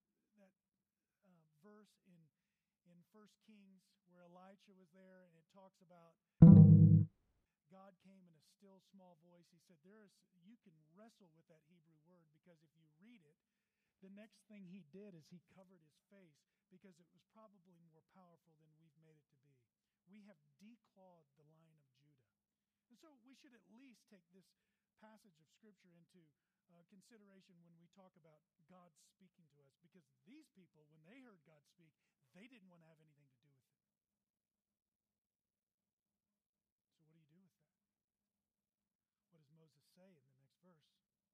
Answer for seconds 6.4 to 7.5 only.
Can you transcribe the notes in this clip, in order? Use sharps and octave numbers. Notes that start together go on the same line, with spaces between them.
G#2 D#3 E3 G3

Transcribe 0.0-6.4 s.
that uh, verse in, in 1 Kings where Elijah was there, and it talks about